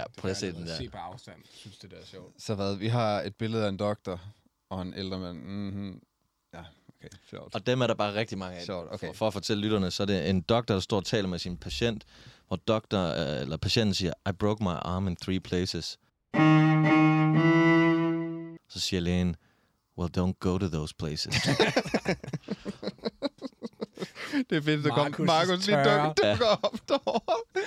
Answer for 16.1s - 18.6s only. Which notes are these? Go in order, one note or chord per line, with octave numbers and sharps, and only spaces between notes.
D#3
D#3
E3